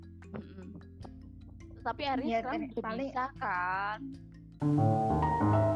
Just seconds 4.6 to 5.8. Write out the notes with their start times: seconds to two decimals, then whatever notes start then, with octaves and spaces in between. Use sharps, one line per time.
4.61 D3
4.78 A2
5.10 D#2
5.22 A#5
5.41 G#2
5.53 E5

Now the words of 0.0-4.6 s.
Mm-hmm. tapi hari ya, sekarang udah paling, bisa kan?